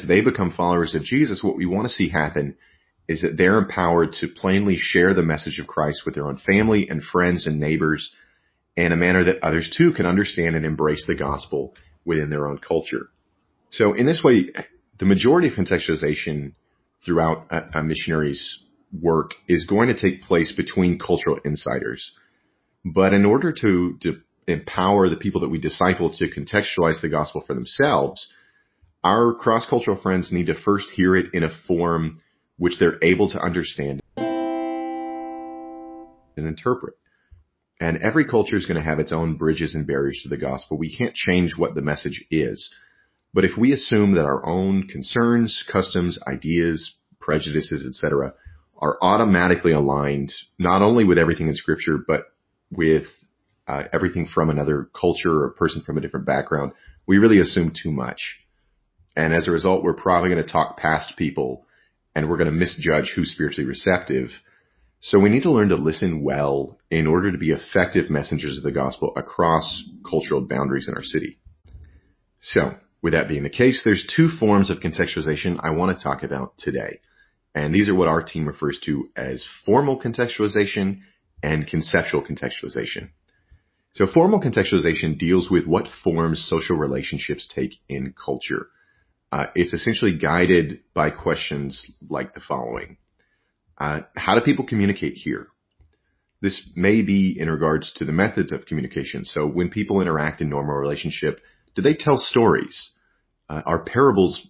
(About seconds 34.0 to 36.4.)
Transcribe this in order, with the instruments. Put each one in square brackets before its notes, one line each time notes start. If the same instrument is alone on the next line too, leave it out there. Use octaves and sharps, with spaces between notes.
[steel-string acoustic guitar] C4 E4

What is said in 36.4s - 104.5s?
and interpret. And every culture is going to have its own bridges and barriers to the gospel. We can't change what the message is. But if we assume that our own concerns, customs, ideas, prejudices, etc., are automatically aligned not only with everything in scripture, but with uh, everything from another culture or a person from a different background, we really assume too much. And as a result, we're probably going to talk past people and we're going to misjudge who's spiritually receptive so we need to learn to listen well in order to be effective messengers of the gospel across cultural boundaries in our city. So with that being the case, there's two forms of contextualization I want to talk about today. And these are what our team refers to as formal contextualization and conceptual contextualization. So formal contextualization deals with what forms social relationships take in culture. Uh, it's essentially guided by questions like the following. Uh, how do people communicate here? This may be in regards to the methods of communication. So when people interact in normal relationship, do they tell stories? Uh, are parables